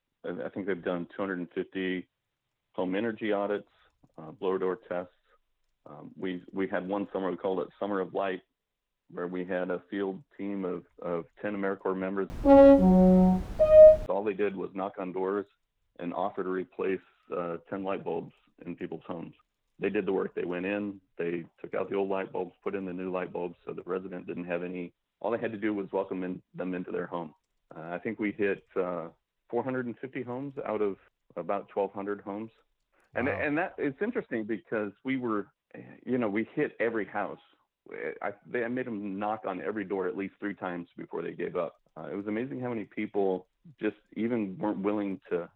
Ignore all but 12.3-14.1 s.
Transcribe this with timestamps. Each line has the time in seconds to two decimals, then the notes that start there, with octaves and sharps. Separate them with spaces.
12.46 C#4
12.80 F#3
13.60 D#5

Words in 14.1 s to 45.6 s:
All they did was knock on doors and offer to replace uh, 10 light bulbs in people's homes. They did the work. They went in, they took out the old light bulbs, put in the new light bulbs so the resident didn't have any. All they had to do was welcome in, them into their home. Uh, I think we hit uh, 450 homes out of about 1,200 homes. And, wow. and that it's interesting because we were, you know, we hit every house I, they, I made them knock on every door at least three times before they gave up. Uh, it was amazing how many people just even weren't willing to.